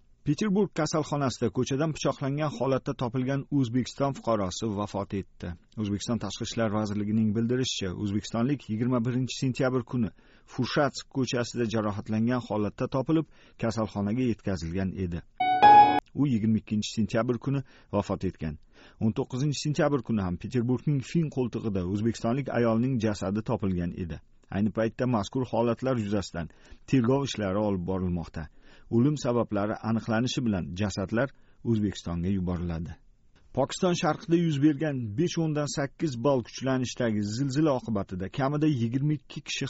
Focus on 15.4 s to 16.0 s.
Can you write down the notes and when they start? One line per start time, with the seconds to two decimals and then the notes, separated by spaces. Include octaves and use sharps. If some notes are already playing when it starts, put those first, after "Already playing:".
Already playing: F#5
15.63 G#5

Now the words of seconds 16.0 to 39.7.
U yigirma ikkinchi sentyabr kuni vafot etgan. O'n to'qqizinchi sentyabr kuni ham peterburgning fin qo'ltig'ida o'zbekistonlik ayolning jasadi topilgan edi. Ayni paytda mazkur holatlar yuzasidan tergov ishlari olib borilmoqda. O'lim sabablari aniqlanishi bilan jasadlar o'zbekistonga yuboriladi. Pokiston sharqida yuz bergan besh o'ndan sakkiz ball kuchlanishdagi zilzila oqibatida kamida yigirma ikki kishi